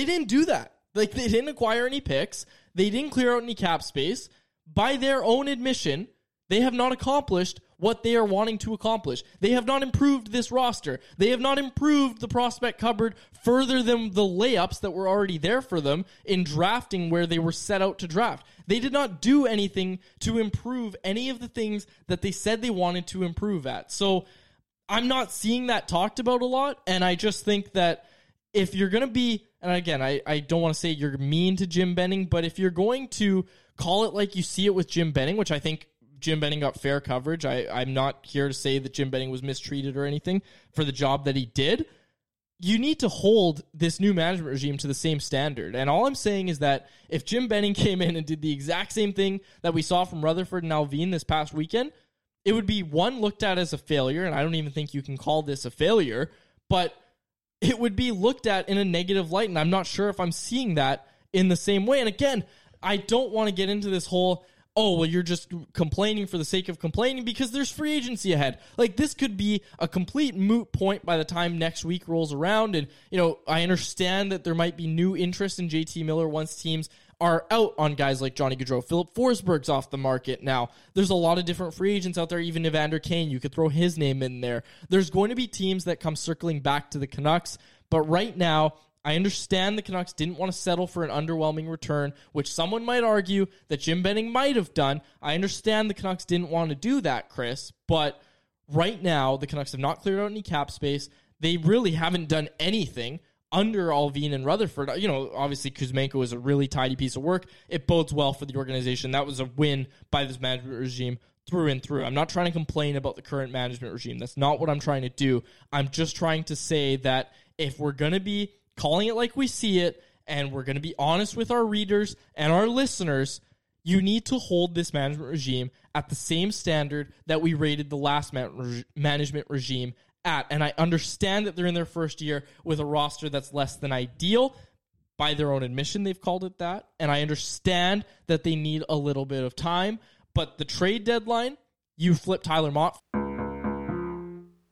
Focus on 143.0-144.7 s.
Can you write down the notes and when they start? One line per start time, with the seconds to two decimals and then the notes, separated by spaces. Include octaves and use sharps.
143.14 C#2
143.38 C#2
143.64 C#2
143.89 F3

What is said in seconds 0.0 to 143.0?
didn't do that. Like they didn't acquire any picks. They didn't clear out any cap space. By their own admission, they have not accomplished what they are wanting to accomplish. They have not improved this roster. They have not improved the prospect cupboard further than the layups that were already there for them in drafting where they were set out to draft. They did not do anything to improve any of the things that they said they wanted to improve at. So I'm not seeing that talked about a lot, and I just think that if you're going to be, and again, I, I don't want to say you're mean to Jim Benning, but if you're going to call it like you see it with Jim Benning, which I think Jim Benning got fair coverage, I, I'm not here to say that Jim Benning was mistreated or anything for the job that he did. You need to hold this new management regime to the same standard. And all I'm saying is that if Jim Benning came in and did the exact same thing that we saw from Rutherford and Allvin this past weekend, it would be one looked at as a failure, and I don't even think you can call this a failure, but it would be looked at in a negative light. And I'm not sure if I'm seeing that in the same way. And again, I don't want to get into this whole, oh, well, you're just complaining for the sake of complaining because there's free agency ahead. Like, this could be a complete moot point by the time next week rolls around. And, you know, I understand that there might be new interest in JT Miller once teams are out on guys like Johnny Gaudreau. Filip Forsberg's off the market now. There's a lot of different free agents out there. Even Evander Kane, you could throw his name in there. There's going to be teams that come circling back to the Canucks. But right now, I understand the Canucks didn't want to settle for an underwhelming return, which someone might argue that Jim Benning might have done. I understand the Canucks didn't want to do that, Chris, but right now the Canucks have not cleared out any cap space. They really haven't done anything under Allvin and Rutherford. You know, obviously Kuzmenko is a really tidy piece of work. It bodes well for the organization. That was a win by this management regime through and through. I'm not trying to complain about the current management regime. That's not what I'm trying to do. I'm just trying to say that if we're going to be calling it like we see it and we're going to be honest with our readers and our listeners, you need to hold this management regime at the same standard that we rated the last man- reg- management regime at. And I understand that they're in their first year with a roster that's less than ideal. By their own admission, they've called it that. And I understand that they need a little bit of time. But the trade deadline, you flip Tyler Motte